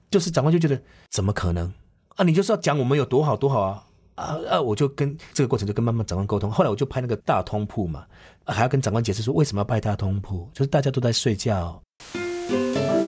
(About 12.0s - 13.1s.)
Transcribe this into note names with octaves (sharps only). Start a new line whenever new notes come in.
F4
B3 G4 C5
C#3 A4 D5 E5
G3 D4 E4